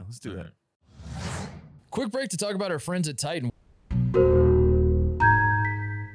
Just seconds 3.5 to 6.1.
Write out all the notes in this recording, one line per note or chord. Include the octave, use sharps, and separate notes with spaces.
B2 F#3
D#1 F#4 A#4 C5
G#2 A#5 G6 G#6
B6